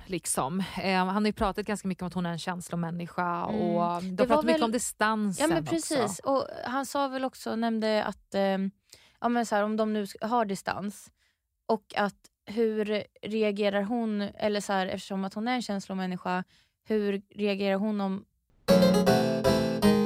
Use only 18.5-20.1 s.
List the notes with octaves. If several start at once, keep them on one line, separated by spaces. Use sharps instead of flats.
F#2 E3 A3 C#5
C5
G#4
C3 E3 A3 F#4
C3 E3 A3 E4
D#3 G#3 D#4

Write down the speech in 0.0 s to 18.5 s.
Liksom. Eh, han har ju pratat ganska mycket om att hon är en känslomänniska och de Mm. pratat mycket väl- om distansen Ja men precis. också. Och han sa väl också, nämnde att eh, ja, men så här, om de nu har distans och att hur reagerar hon, eller så här, eftersom att hon är en känslomänniska, hur reagerar hon om,